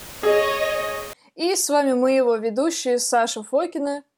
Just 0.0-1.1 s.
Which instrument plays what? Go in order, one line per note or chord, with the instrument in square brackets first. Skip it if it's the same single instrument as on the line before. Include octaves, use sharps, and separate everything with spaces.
[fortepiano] G#4 [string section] C#5 D#5